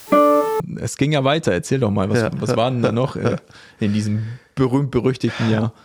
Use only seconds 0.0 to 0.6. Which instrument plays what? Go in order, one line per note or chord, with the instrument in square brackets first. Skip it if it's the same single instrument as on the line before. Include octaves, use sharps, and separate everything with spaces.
[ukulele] D4 [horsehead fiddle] A4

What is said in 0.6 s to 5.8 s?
Es ging ja weiter. Erzähl doch mal, was, was war denn da noch äh, in diesem berühmt-berüchtigten Jahr?